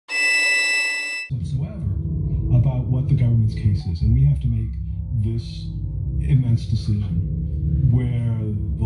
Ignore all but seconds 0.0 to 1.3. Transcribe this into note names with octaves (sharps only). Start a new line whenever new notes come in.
B6 E7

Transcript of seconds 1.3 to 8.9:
whatsoever about what the government's case is. And we have to make this immense decision where the